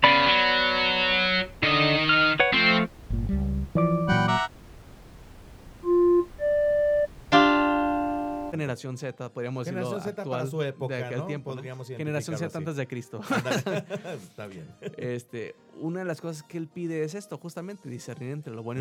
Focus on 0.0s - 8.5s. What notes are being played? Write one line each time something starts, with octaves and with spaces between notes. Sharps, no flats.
C#3 B3 D5 B5
F#3
D3 D#3 D#5
F6
B4 C#5 F#5
F3 A3 C4 F4
G1 A#2
C#2 G3
E3 F3 D5 D6
A#2 F#3 F#5 G5 B5
E5 F#5 A#5 D6
F4
D5
D4 F4 G4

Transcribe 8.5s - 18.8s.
generación Z, podríamos Generación decirlo. Z actual, para su época, de aquel ¿no? tiempo. Generación Z antes de Cristo. Está bien. este, una de las cosas que él pide es esto, justamente, discernir entre lo bueno